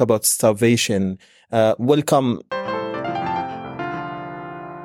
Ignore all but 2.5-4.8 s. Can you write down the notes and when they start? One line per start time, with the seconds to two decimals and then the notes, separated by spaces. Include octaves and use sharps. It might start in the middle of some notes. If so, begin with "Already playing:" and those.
2.52 G3 C5
2.65 A2 C5
2.73 A4
2.80 A2
2.94 C3 D5
3.04 F5
3.08 F3
3.15 G5
3.22 F2 A5
3.36 C3 G5
3.51 A3
3.64 C2
3.79 D3 F4
3.94 F3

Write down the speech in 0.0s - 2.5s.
about starvation. Uh, welcome,